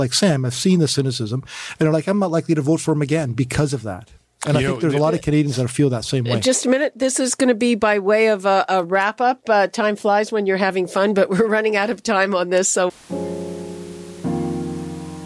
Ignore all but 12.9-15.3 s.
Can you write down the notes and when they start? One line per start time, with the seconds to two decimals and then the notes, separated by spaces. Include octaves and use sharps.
13.10 F#2 F3 G#3 C#4
14.24 F2 D#3 A#3 F4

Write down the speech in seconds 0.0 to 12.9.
like Sam have seen the cynicism and are like, I'm not likely to vote for him again because of that. And I You think know, there's a lot of Canadians that feel that same way. Just a minute. This is going to be by way of a, a wrap up. Uh, time flies when you're having fun, but we're running out of time on this. So